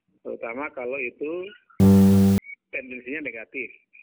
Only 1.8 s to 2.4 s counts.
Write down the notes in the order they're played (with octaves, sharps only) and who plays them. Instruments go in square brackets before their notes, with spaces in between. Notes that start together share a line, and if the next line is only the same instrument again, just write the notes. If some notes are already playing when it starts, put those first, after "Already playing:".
Already playing: [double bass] G2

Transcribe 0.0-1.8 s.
terutama kalau itu